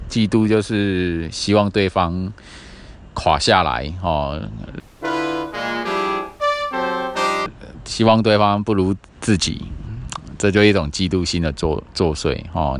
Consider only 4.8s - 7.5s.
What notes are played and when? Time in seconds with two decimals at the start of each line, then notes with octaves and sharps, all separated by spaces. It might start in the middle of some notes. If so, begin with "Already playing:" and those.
5.03 D3 E4 F4 B4
5.53 A#2 E3 G#3
5.84 F3 G3 D4 E4 G4 G#4
6.40 D5
6.71 F#3 C4 G4 A4 C5
7.14 F3 G3 D4 D#4 G4 C5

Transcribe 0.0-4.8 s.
嫉妒就是希望对方垮下来哦，